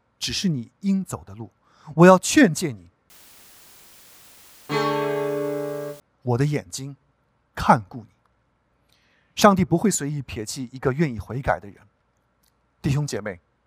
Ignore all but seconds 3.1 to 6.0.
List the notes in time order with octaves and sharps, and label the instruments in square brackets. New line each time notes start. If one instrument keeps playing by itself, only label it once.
[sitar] D3 A3 G#4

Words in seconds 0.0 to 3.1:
只是你应走的路；我要劝诫你，